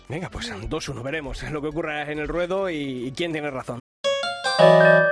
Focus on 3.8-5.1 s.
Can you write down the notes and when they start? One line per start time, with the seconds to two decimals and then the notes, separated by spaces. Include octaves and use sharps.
4.05 C#5
4.23 F5
4.44 C5 G5 D6
4.59 E3 F#3 D5 D#5
4.80 D5 G6